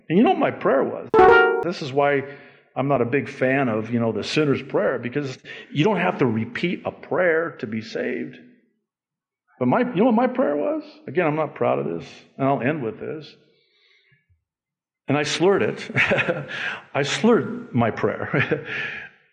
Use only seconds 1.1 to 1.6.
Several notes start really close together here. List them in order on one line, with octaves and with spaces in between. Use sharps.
A4 F#4 G4 A#4